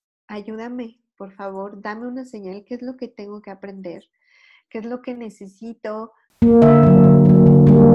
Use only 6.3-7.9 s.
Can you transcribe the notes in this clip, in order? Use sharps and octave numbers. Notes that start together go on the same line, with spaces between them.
A#3
D3 E5
F#3 A#3
D3
F#3 A#3
D3
G3 A#3